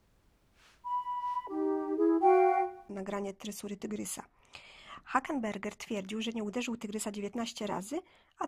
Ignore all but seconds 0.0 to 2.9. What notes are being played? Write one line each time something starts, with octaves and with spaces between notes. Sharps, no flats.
B5
D#4 G4
E4 G#4
F#4 F5 G5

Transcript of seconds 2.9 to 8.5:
nagranie tresury tygrysa. Hackenberger twierdził, że nie uderzył tygrysa 19 razy, a